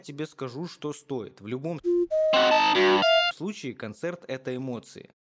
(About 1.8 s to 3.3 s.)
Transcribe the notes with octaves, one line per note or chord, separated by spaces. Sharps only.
F4
D#5
C4 F#4
D#4 A5
G2 F#4
E5 F5